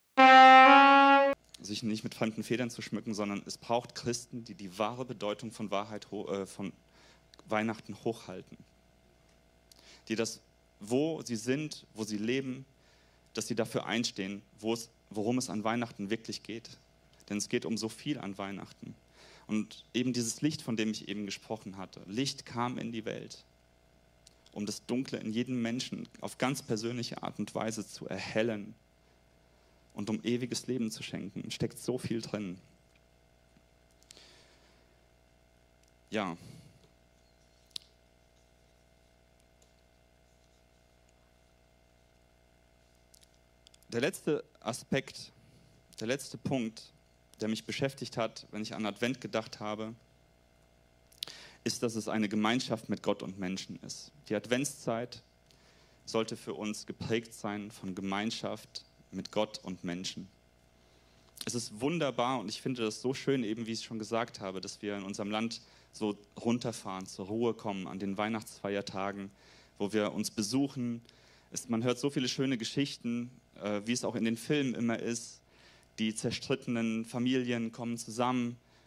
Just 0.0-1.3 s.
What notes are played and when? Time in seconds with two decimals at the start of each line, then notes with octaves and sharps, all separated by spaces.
0.19 C4
0.66 C#4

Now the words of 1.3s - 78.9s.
sich nicht mit fremden Federn zu schmücken, sondern es braucht Christen, die die wahre Bedeutung von Wahrheit, äh, von Weihnachten hochhalten. Die das, wo sie sind, wo sie leben, dass sie dafür einstehen, worum es an Weihnachten wirklich geht. Denn es geht um so viel an Weihnachten. Und eben dieses Licht, von dem ich eben gesprochen hatte. Licht kam in die Welt, um das Dunkle in jedem Menschen auf ganz persönliche Art und Weise zu erhellen und um ewiges Leben zu schenken. Steckt so viel drin. Ja. Der letzte Aspekt, der letzte Punkt, der mich beschäftigt hat, wenn ich an Advent gedacht habe, ist, dass es eine Gemeinschaft mit Gott und Menschen ist. Die Adventszeit sollte für uns geprägt sein von Gemeinschaft mit Gott und Menschen. Es ist wunderbar und ich finde das so schön, eben wie ich es schon gesagt habe, dass wir in unserem Land so runterfahren, zur Ruhe kommen an den Weihnachtsfeiertagen, wo wir uns besuchen. Es, man hört so viele schöne Geschichten, äh, wie es auch in den Filmen immer ist. Die zerstrittenen Familien kommen zusammen